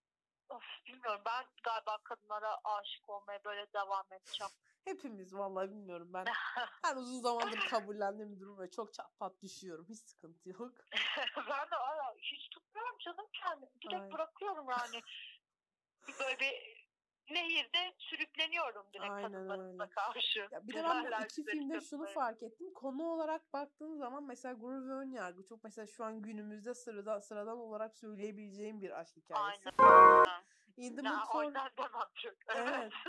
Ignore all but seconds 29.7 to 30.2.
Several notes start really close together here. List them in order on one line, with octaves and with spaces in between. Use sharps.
C5 A#4 D#5 F#4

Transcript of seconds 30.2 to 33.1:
Aynen. In the ya, Mood for... Evet.